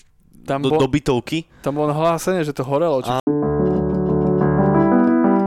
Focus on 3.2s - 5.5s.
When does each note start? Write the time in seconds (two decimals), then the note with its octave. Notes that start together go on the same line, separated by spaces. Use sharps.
3.27 D3
3.43 D2
3.59 F#3
3.76 D2
3.93 F#3
4.09 D2
4.25 F#3
4.41 D2
4.58 G3
4.74 E4
4.91 B3
5.07 E4
5.24 G3